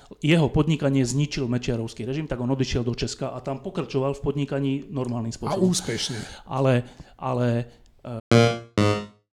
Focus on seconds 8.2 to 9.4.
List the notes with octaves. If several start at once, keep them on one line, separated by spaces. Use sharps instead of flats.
A#2
G#2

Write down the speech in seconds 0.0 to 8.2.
Jeho podnikanie zničil Mečiarovský režim, tak on odišiel do Česka a tam pokračoval v podnikaní normálnym spôsobom. A úspešne. Ale, ale